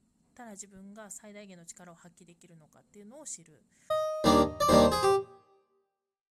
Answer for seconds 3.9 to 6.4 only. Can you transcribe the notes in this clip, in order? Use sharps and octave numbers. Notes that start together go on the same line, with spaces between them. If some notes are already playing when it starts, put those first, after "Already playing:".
Already playing: D#5
D#2 D#3 G3 A#3 D4
D5
D#2 D#3 G3 A#3 D4 C5
G#4
G4